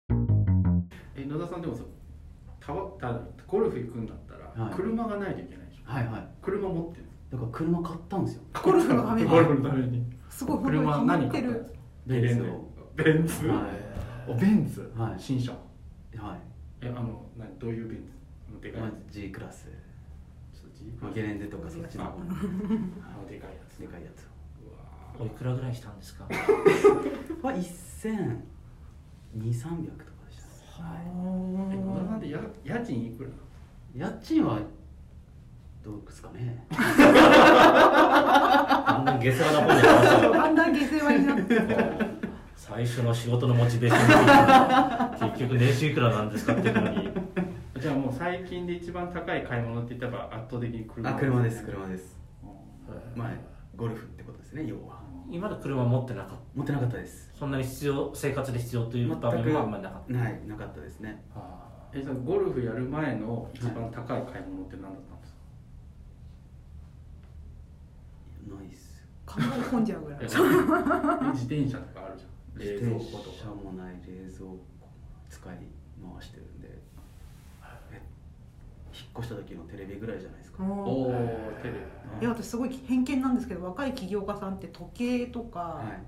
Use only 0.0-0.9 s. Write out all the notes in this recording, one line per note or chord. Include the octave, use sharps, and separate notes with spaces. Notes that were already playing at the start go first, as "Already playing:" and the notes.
A#1 A#2
G#1 G#2
F#2
F2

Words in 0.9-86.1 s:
え野田さんでもさたわたゴルフ行くんだったら、はい。車がないといけないでしょ。はいはい。車持ってる。だから車買ったんですよ。ゴルフのために。ゴルフのために。すごい車何買ったんですかベンツベンツ、はい。おベンツ、はい。新車。はい。えあの何どういうベンツ？でかいやまず G クラス。つちょっとジーまあゲレンデとかそっちの方。のでかいやつ。でかいやつうわおいくらぐらいしたんですか？は1 2 3 0 0とか はえ野田さんでや家賃いくら？い、家賃はどうですかね。だんだん下世話な方にだんだん下世話になって最初の仕事のモチベーションが結局年収いくらなんですかっていうのに。じゃあもう最近で一番高い買い物って言ったら圧倒的に車あ車です車です。うん。まあゴルフってことですね要は今まで車持ってなかった。持ってなかったです。そんなに必要生活で必要という全く場面はあんまりなかった。ないなかったですね。あえじゃあゴルフやる前の一番高い買い物って何だったんですか、ないっす。考え込んじゃうぐらい。自転車とかあるじゃん。冷蔵庫と自転車か。もない冷蔵庫も使い回してるんで。え引っ越した時のテレビぐらいじゃないですか。おおテレビ。い。や私すごい偏見なんですけど若い起業家さんって時計とか、はい。